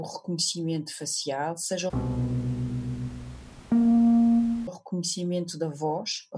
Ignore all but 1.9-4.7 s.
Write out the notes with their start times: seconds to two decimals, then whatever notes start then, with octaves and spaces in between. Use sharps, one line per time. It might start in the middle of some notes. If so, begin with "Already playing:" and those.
1.93 C2 B2
3.72 A#3